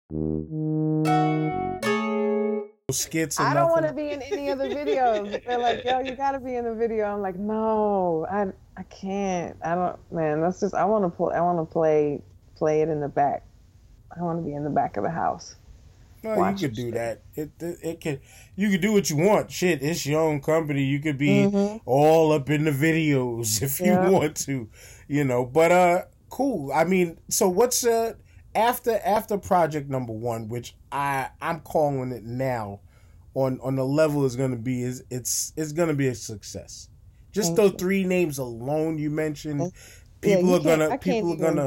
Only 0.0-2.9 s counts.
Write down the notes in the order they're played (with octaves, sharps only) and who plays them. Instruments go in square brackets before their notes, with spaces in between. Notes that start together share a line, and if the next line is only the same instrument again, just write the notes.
[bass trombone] D#2
D#3
[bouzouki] F#4 E5
[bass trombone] F#1
[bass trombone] A3 [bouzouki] G#4 A4 C#5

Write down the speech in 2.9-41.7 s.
skits, or I don't want to be in any of the videos. They're like, yo, you got to be in the video. I'm like, no, I I can't. I don't, man. That's just I want to play. I want to play play it in the back. I want to be in the back of the house. No, you could do that. It, it it can you could do what you want. Shit, it's your own company. You could be Mhm. all up in the videos if you want to, you know. But uh, cool. I mean, so what's uh after after project number one, which I I'm calling it now, on on the level is going to be is it's it's going to be a success. Just Thank those you. three names alone you mentioned, Yeah, people you are gonna I people are gonna